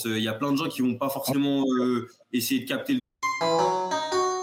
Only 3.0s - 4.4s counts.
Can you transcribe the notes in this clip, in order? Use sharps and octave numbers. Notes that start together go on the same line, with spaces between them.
C6
E3
F#3
D#4
F#4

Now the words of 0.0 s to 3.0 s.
Il y a plein de gens qui vont pas forcément euh, essayer de capter le